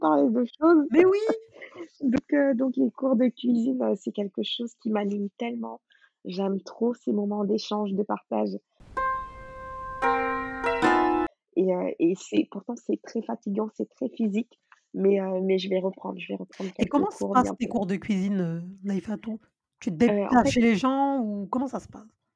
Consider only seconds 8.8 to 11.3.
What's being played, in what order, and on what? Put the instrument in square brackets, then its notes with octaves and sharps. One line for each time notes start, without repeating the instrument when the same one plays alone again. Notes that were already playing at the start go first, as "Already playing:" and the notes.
[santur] C5
C4 A#4
A#4 E5
[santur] B3 A5 E6 [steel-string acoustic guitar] D#4 F4 G#5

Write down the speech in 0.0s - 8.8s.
parlé de choses. Mais oui! Donc heu, donc les cours de cuisine, heu, c'est quelque chose qui m'anime tellement. J'aime trop ces moments d'échange, de partage